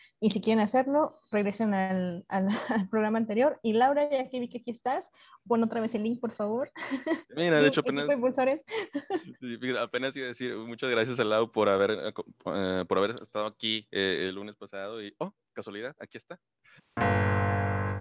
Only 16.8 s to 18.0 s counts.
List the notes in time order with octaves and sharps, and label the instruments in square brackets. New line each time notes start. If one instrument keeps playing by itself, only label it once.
[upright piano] G1 A#2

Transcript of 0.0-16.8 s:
y si quieren hacerlo, regresen al, al, programa anterior. Y Laura, ya que vi que aquí estás, pon otra vez el link, por favor. Mira, de hecho, apenas, apenas iba a decir muchas gracias a Lau por haber, eh, por haber estado aquí eh, el lunes pasado y, oh, casualidad, aquí está.